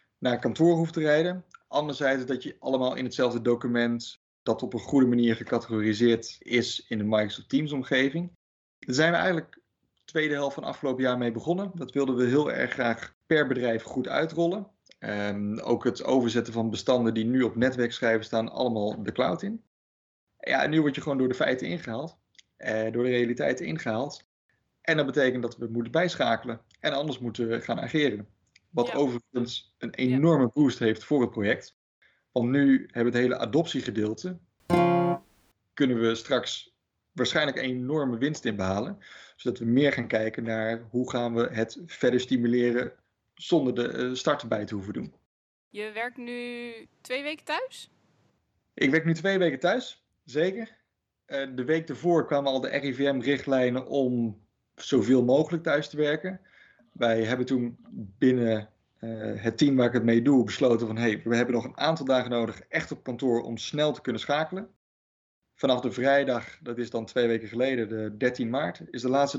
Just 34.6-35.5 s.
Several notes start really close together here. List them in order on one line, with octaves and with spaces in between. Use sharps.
F3 F4 C#3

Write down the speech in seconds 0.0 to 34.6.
naar kantoor hoeft te rijden. Anderzijds dat je allemaal in hetzelfde document, dat op een goede manier gecategoriseerd is in de Microsoft Teams omgeving. Daar zijn we eigenlijk de tweede helft van afgelopen jaar mee begonnen. Dat wilden we heel erg graag per bedrijf goed uitrollen. Um, ook het overzetten van bestanden die nu op netwerkschijven staan, allemaal de cloud in. Ja, en nu word je gewoon door de feiten ingehaald, eh, door de realiteit ingehaald. En dat betekent dat we moeten bijschakelen en anders moeten we gaan ageren. Wat overigens een enorme boost heeft voor het project. Want nu hebben we het hele adoptiegedeelte.